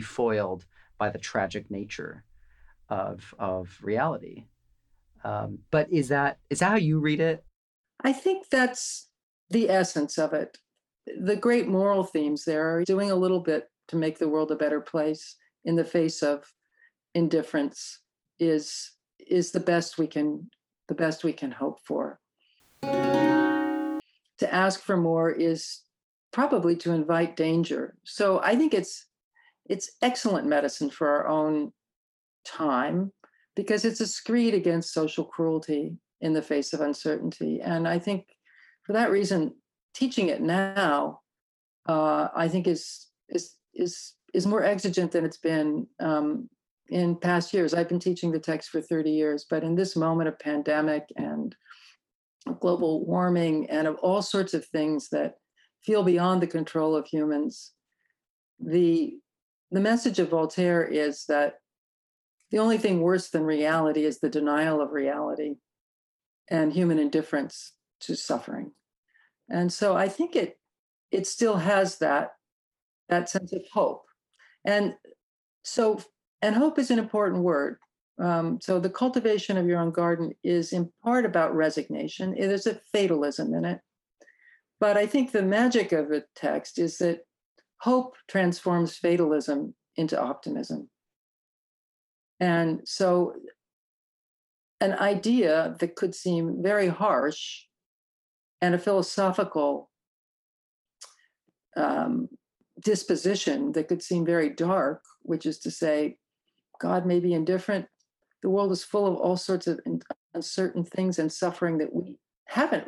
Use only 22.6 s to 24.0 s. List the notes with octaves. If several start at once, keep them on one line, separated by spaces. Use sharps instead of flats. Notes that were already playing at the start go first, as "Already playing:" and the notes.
C#4
F#4
C#4
D#4
F#4